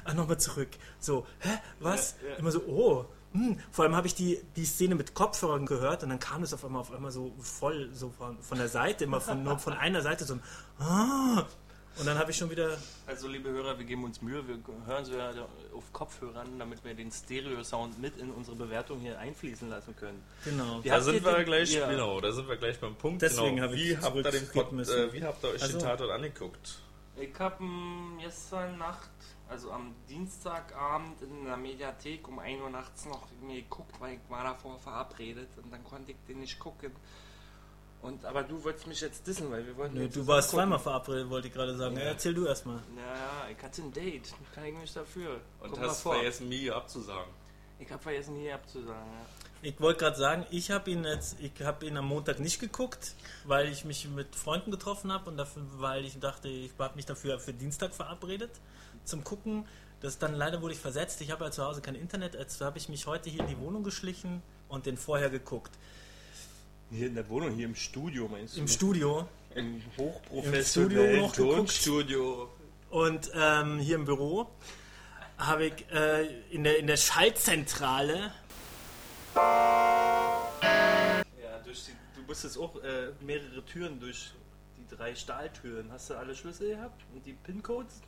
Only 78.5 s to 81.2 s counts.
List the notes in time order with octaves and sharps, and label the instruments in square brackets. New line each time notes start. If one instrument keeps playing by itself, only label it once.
[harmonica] A#3 F#4 A#4 [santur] A4 C5 D5 [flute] F5
[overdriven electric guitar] F#3 G#3 [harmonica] C#4 D#4 [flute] E5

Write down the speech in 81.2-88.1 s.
Ja, durch die, du musstest auch äh, mehrere Türen durch die drei Stahltüren. Hast du alle Schlüssel gehabt und die PIN-Codes?